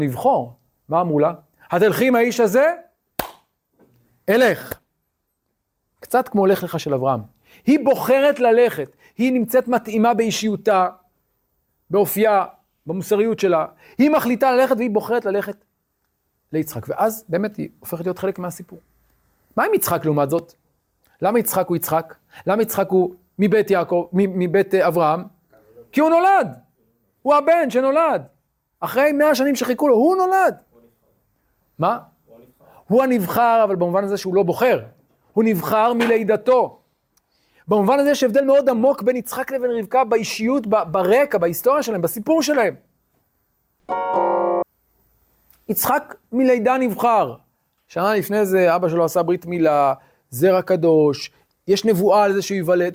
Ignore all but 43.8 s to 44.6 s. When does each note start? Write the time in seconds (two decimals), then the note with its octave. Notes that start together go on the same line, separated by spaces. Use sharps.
43.89 A#4 C#5 F#5
44.14 F3 G3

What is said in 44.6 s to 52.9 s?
יצחק מלידה נבחר. שנה לפני זה אבא שלו עשה ברית מילה, זרע קדוש, יש נבואה על זה שהוא ייוולד,